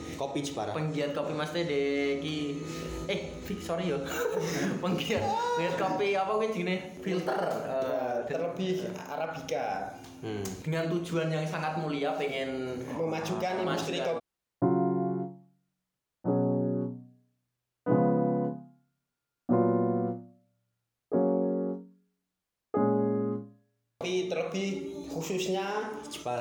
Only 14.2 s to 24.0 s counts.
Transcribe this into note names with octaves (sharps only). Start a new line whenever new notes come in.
C#3 F#3 C#4 F4
B2 F#3 C#4 G#4
C#3 F3 G#3 B3
A#2 F#3 B3 F4
F#3 A#3 C#4 G#4
A#2 G#3 C#4 G#4